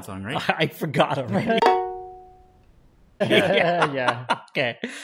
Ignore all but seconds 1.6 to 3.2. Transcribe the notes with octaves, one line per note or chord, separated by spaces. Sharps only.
F#4 A#4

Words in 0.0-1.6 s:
Song, right? I forgot already.